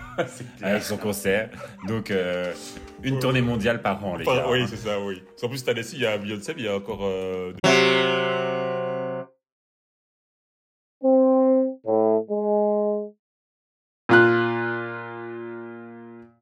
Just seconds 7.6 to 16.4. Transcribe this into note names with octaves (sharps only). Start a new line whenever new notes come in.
C3 F#3
C4
A2
G#3
A#2 F4 F#6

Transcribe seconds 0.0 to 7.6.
avec son concert. Donc, euh, une tournée mondiale par an, les Enfin, gars. oui, hein. c'est ça, oui. Qu'en plus, cette année-ci, il y a Beyoncé, mais il y a encore euh, The